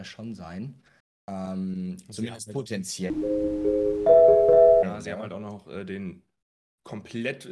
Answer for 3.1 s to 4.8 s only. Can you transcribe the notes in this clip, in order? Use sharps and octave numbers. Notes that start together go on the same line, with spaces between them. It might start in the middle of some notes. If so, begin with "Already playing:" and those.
Already playing: D#4
G#4 C5
D#4
G#4 C5
G#4
B4 E5
G#4
B4 E5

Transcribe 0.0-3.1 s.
er schon sein, ähm, zumindest potenziell.